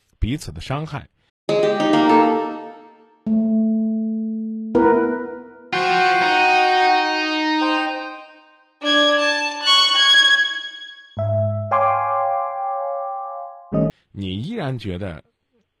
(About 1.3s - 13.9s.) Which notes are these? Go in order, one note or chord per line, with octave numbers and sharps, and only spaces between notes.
G#3
G4
D#4
A#3
A4
A3
B3 E4 A#4 B4
F4 F#4 C5 F#5 G5
D#4
C5 G5
D4 G#6
A5
C#6 F#6
G#6
G#2 E5
C#5 F5 G5 G#5 C6 D6
A1 D#3 G3 A3 C#4 D#5